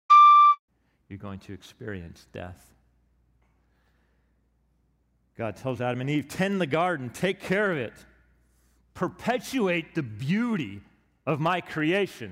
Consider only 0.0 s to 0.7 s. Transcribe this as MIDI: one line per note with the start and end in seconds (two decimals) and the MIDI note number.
0.10 0.51 86